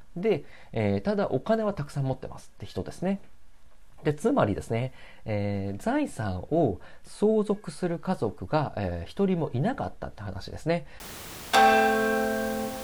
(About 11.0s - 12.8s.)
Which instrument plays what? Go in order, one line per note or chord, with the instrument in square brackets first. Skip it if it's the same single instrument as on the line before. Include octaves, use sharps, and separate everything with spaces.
[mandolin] A3 C4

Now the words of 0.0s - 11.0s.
で、えーただお金はたくさん持ってますって人ですね。で、つまりですね、えー財産を相続する家族が、えー一人もいなかったって話ですね。